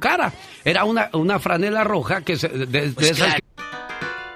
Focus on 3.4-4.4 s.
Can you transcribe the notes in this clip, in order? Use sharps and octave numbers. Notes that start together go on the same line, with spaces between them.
D4 D5 D#5
B3 D#4
G#4 A#4 C5 D5 A#5
F4 F#4 A4 B4 D5
F5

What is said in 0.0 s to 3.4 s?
cara? Era una, una franela roja que se- de, de Pues esas claro.